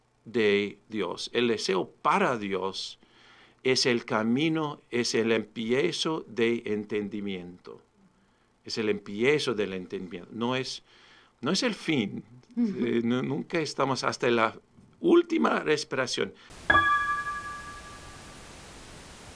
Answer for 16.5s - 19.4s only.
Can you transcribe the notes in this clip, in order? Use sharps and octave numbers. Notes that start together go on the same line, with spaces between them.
D6 G#6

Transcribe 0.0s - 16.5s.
de Dios, el deseo para Dios, es el camino, es el empiezo de entendimiento. Es el empiezo del entendimiento. No es, no es el fin. Eh, nunca estamos hasta la última respiración.